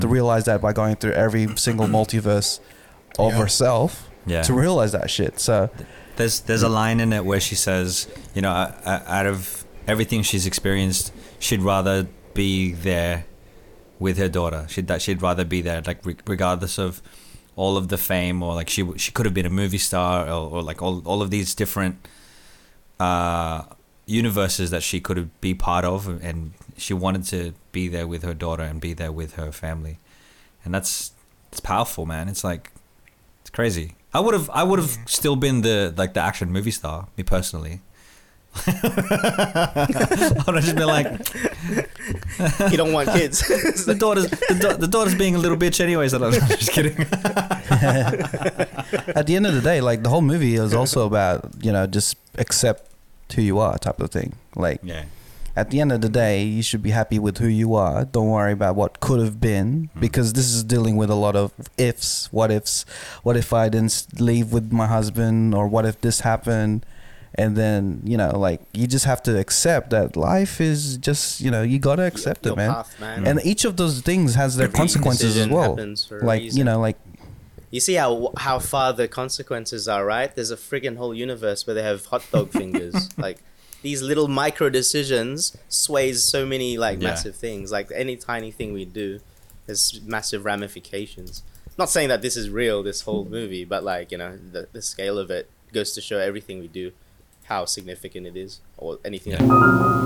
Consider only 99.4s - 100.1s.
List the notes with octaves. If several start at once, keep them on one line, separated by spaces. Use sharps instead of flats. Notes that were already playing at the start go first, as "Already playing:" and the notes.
Already playing: C2 A#2
D#6
F#3 F6
D#6